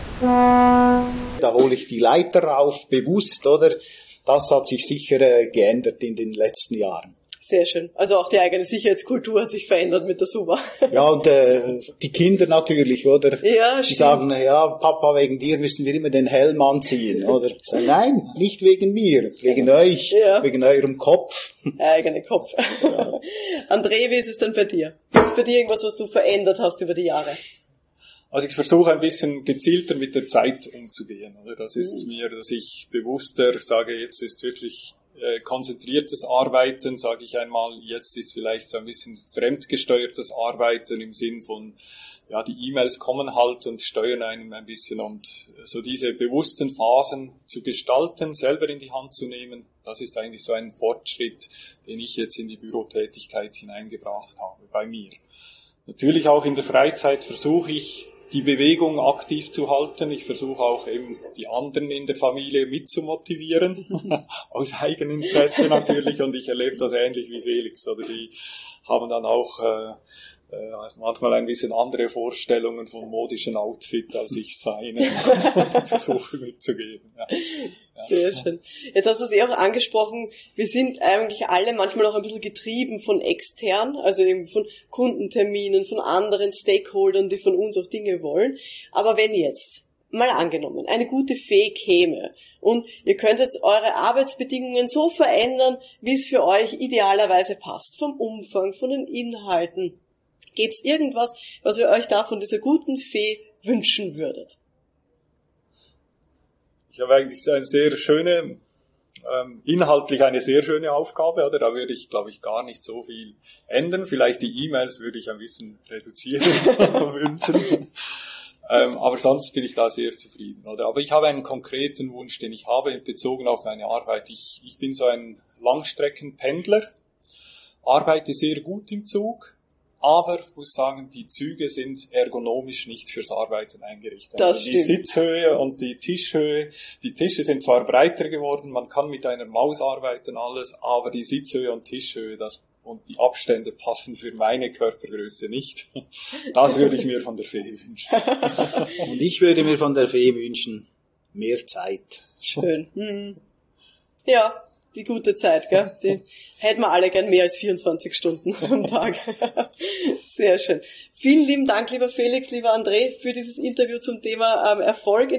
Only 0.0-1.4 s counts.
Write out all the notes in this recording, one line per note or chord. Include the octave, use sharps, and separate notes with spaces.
B3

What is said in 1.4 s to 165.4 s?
Da hole ich die Leiter rauf, bewusst, oder? Das hat sich sicher äh, geändert in den letzten Jahren. Sehr schön. Also auch die eigene Sicherheitskultur hat sich verändert mit der Suba. Ja, und äh, die Kinder natürlich, oder? Ja, Die sagen, ja, Papa, wegen dir müssen wir immer den Helm anziehen, oder? Sagen, nein, nicht wegen mir, wegen euch, ja. wegen eurem Kopf. Eigene Kopf. Ja. André, wie ist es denn bei dir? Gibt es bei dir irgendwas, was du verändert hast über die Jahre? Also ich versuche ein bisschen gezielter mit der Zeit umzugehen. Oder? Das ist mhm. mir, dass ich bewusster sage, jetzt ist wirklich äh, konzentriertes Arbeiten, sage ich einmal, jetzt ist vielleicht so ein bisschen fremdgesteuertes Arbeiten im Sinn von, ja, die E-Mails kommen halt und steuern einem ein bisschen und so diese bewussten Phasen zu gestalten, selber in die Hand zu nehmen, das ist eigentlich so ein Fortschritt, den ich jetzt in die Bürotätigkeit hineingebracht habe bei mir. Natürlich auch in der Freizeit versuche ich die Bewegung aktiv zu halten. Ich versuche auch eben die anderen in der Familie mitzumotivieren, aus Eigeninteresse natürlich. Und ich erlebe das ähnlich wie Felix. Oder die haben dann auch äh, äh, manchmal ein bisschen andere Vorstellungen vom modischen Outfit, als ich seine versuche mitzugeben. Ja. Sehr schön. Jetzt hast du es eh auch angesprochen, wir sind eigentlich alle manchmal auch ein bisschen getrieben von extern, also eben von Kundenterminen, von anderen Stakeholdern, die von uns auch Dinge wollen. Aber wenn jetzt mal angenommen, eine gute Fee käme und ihr könntet eure Arbeitsbedingungen so verändern, wie es für euch idealerweise passt, vom Umfang, von den Inhalten, Gäbe es irgendwas, was ihr euch da von dieser guten Fee wünschen würdet? Ich habe eigentlich eine sehr schöne, ähm, inhaltlich eine sehr schöne Aufgabe, oder? Da würde ich, glaube ich, gar nicht so viel ändern. Vielleicht die E-Mails würde ich ein bisschen reduzieren wünschen. Ähm, aber sonst bin ich da sehr zufrieden, oder? Aber ich habe einen konkreten Wunsch, den ich habe, bezogen auf meine Arbeit. Ich, ich bin so ein Langstreckenpendler, arbeite sehr gut im Zug, aber ich muss sagen, die Züge sind ergonomisch nicht fürs Arbeiten eingerichtet. Das also die stimmt. Sitzhöhe und die Tischhöhe, die Tische sind zwar breiter geworden, man kann mit einer Maus arbeiten, alles, aber die Sitzhöhe und Tischhöhe, das und die Abstände passen für meine Körpergröße nicht. Das würde ich mir von der Fee wünschen. Und ich würde mir von der Fee wünschen, mehr Zeit. Schön. Hm. Ja, die gute Zeit, gell? Die hätten wir alle gern mehr als 24 Stunden am Tag. Sehr schön. Vielen lieben Dank, lieber Felix, lieber André, für dieses Interview zum Thema ähm, Erfolg in